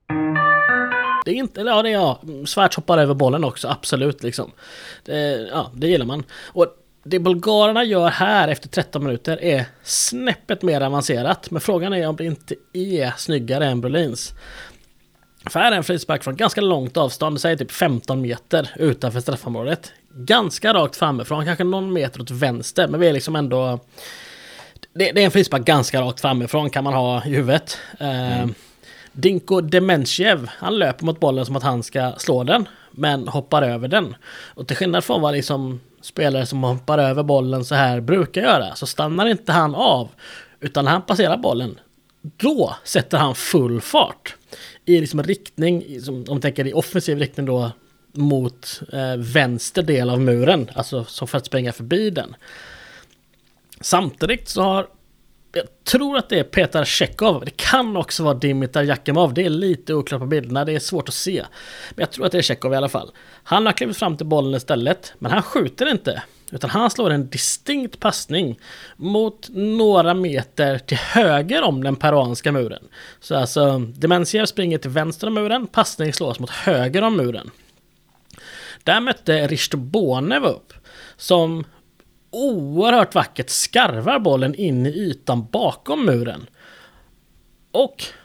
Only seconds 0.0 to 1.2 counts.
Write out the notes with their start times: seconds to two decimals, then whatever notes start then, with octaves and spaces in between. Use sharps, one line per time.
0.10 D#3
0.36 D5
0.69 B3
0.92 B4
1.04 C6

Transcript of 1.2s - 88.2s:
Det är inte, Eller ja det är ja, Svärts hoppar över bollen också, absolut liksom. Det, ja, det gillar man. Och det bulgarerna gör här efter 13 minuter är snäppet mer avancerat. Men frågan är om det inte är snyggare än Brolins. För här är en frispark från ganska långt avstånd, säg typ 15 meter utanför straffområdet. Ganska rakt framifrån, kanske någon meter åt vänster, men vi är liksom ändå... Det, det är en frispark ganska rakt framifrån kan man ha i huvudet. Ehm, mm. Dinko Dementjev, han löper mot bollen som att han ska slå den, men hoppar över den. Och till skillnad från vad liksom spelare som hoppar över bollen så här brukar göra, så stannar inte han av. Utan när han passerar bollen, då sätter han full fart. I liksom riktning, som, om man tänker i offensiv riktning då, mot eh, vänster del av muren, alltså som för att springa förbi den. Samtidigt så har jag tror att det är Petar Tjechov. Det kan också vara Dimitar Jakimov. Det är lite oklart på bilderna. Det är svårt att se. Men jag tror att det är Tjechov i alla fall. Han har klivit fram till bollen istället. Men han skjuter inte. Utan han slår en distinkt passning mot några meter till höger om den peruanska muren. Så alltså, Demensiev springer till vänster om muren. Passning slås mot höger om muren. Där mötte Risto Bonev upp. Som oerhört vackert skarvar bollen in i ytan bakom muren. Och